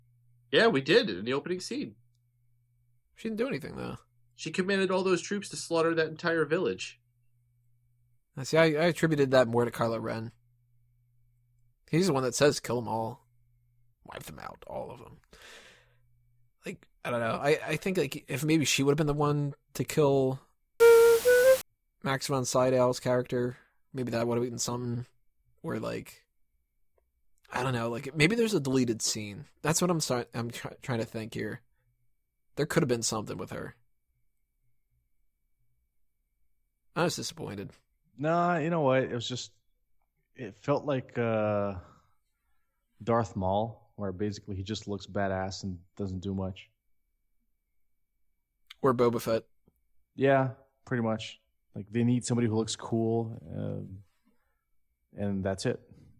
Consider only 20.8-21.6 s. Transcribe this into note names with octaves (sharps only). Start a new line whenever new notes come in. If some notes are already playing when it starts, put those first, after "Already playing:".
Already playing: A#4
B4
C5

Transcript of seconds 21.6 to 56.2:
Max von Sydow's character, maybe that would have been something where like I don't know. Like maybe there's a deleted scene. That's what I'm start, I'm try, trying to think here. There could have been something with her. I was disappointed. Nah, you know what? It was just it felt like uh Darth Maul, where basically he just looks badass and doesn't do much. Or Boba Fett. Yeah, pretty much. Like they need somebody who looks cool, um, and that's it.